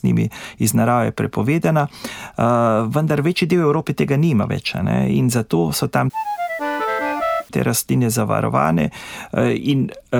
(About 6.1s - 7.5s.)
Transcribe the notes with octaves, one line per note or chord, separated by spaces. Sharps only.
A5
G#5
F5
E5
D4 B4 D5
A4 D5
C5 E5
D4 G#5
D5 F5
E5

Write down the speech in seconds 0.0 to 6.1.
njimi iz narave prepovedana, vendar večji del Evrope tega nima več ne? in zato so tam